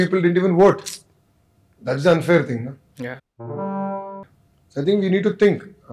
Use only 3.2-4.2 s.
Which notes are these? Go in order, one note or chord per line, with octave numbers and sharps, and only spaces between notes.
A#2
D3
G3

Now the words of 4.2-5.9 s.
I think we need to think